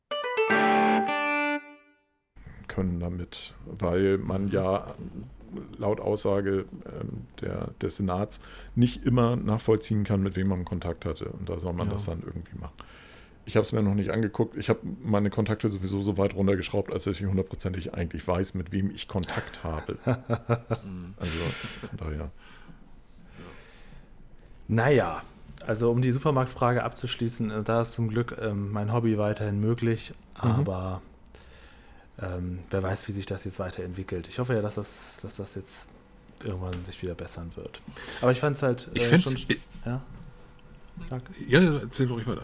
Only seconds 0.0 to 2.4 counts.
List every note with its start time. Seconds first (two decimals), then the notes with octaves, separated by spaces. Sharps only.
0.11 D5
0.24 B4
0.37 A4
0.50 A2 A3 D4 G4
1.08 D4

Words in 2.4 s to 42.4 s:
können damit, weil man ja laut Aussage ähm, der, des Senats nicht immer nachvollziehen kann, mit wem man Kontakt hatte. Und da soll man ja. das dann irgendwie machen. Ich habe es mir noch nicht angeguckt. Ich habe meine Kontakte sowieso so weit runtergeschraubt, als dass ich hundertprozentig eigentlich weiß, mit wem ich Kontakt habe. also von daher. Naja, also um die Supermarktfrage abzuschließen, äh, da ist zum Glück ähm, mein Hobby weiterhin möglich, mhm. Ähm, wer weiß, wie sich das jetzt weiterentwickelt. Ich hoffe ja, dass das, dass das jetzt irgendwann sich wieder bessern wird. Aber ich fand es halt. Äh, ich fände es. Ja? ja, erzähl doch ich weiter.